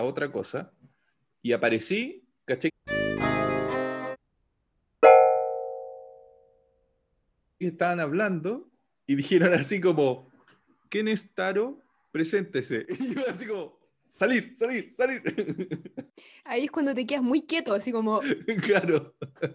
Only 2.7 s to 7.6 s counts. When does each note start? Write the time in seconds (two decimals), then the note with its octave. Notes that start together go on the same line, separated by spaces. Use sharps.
2.88 G#1 D5
3.21 C3 A3 D#4 G#4
3.68 C4
5.03 A#4 C5 D#5 F#5 G5 A5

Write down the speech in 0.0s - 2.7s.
otra cosa. Y aparecí, caché